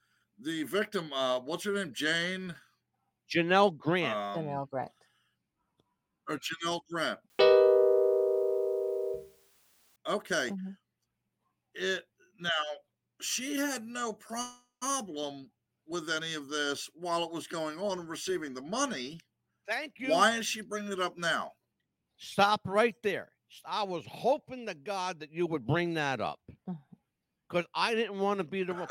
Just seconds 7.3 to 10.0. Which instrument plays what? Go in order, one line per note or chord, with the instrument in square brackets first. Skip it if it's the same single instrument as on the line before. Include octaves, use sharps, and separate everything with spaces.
[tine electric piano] G4 A#4 B4 D#5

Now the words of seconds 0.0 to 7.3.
the victim, uh, what's her name? Jane. Janelle Grant. Um, Janelle Grant. Or Janelle Grant.